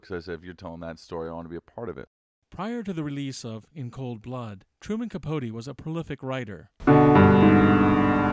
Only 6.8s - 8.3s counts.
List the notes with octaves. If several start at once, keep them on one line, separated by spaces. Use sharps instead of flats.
B2 D3
G2
G#2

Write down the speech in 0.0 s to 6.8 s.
Because I said, if you're telling that story, I want to be a part of it. Prior to the release of In Cold Blood, Truman Capote was a prolific writer.